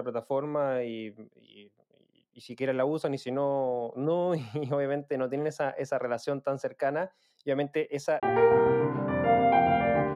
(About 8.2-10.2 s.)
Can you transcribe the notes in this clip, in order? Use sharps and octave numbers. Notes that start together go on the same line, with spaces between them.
A#2 G4
A#3 A#4
C2
C2
D3
G3
F2 D5
A#3 F5
C3 F5
F3 G5
D2 F5
A#3 D5
D3 G4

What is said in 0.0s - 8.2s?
la plataforma y, si quieren la usan y si no, no, y obviamente no tienen esa, esa relación tan cercana. Y obviamente esa,